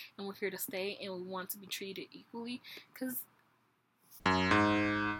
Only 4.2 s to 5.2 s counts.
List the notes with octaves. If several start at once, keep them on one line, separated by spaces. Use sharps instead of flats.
F#2
G#2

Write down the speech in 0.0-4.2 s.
and we're here to stay and we want to be treated equally. Because